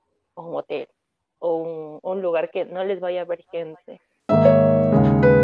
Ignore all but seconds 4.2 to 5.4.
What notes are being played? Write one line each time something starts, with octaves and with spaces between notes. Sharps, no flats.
G#2 D#3 A#3 E5
C#5
D#2 C#3 G#3
B4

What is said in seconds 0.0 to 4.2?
o un hotel, o un, un lugar que no les vaya a ver gente.